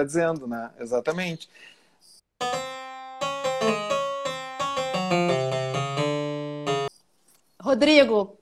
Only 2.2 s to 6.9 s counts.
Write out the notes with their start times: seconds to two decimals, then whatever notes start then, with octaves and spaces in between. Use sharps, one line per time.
2.41 B3
2.53 C4
3.21 C#4
3.44 C4
3.61 A3
3.67 G#3
3.90 C#4
4.25 C4
4.60 C#4
4.77 C4
4.94 F#3
5.11 F3
5.29 C3
5.52 C3
5.74 C#3
5.97 D3
6.67 C#3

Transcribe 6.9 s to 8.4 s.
Rodrigo,